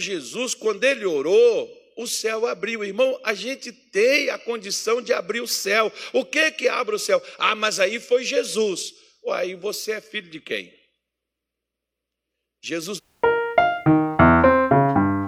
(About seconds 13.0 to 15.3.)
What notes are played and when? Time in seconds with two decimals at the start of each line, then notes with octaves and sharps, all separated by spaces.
13.23 A#4
13.58 F5
13.86 D#3
14.19 E2
14.44 C4
14.71 C#3
14.96 G2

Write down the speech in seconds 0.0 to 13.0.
Jesus, quando ele orou, o céu abriu. Irmão, a gente tem a condição de abrir o céu. O que que abre o céu? Ah, mas aí foi Jesus. Aí você é filho de quem? Jesus